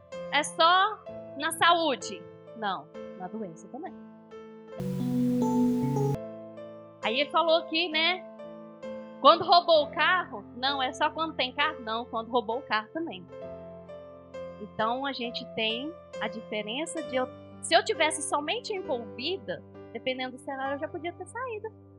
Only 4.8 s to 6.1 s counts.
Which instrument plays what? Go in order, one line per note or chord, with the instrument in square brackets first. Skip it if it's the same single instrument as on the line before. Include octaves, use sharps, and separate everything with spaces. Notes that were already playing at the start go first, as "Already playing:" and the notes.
Already playing: [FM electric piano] C#3 F#3 B4
B3
B3 A4
C#3
G#4